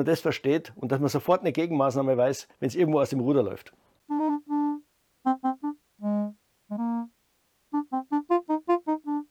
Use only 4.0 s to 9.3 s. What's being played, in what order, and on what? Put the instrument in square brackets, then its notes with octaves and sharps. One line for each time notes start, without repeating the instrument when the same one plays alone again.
[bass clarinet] D4
D#4
D4
D4
C4
C4
D4
G#3
G#3
A#3
D4
C4
D4
F4
D#4
F4
D#4
D4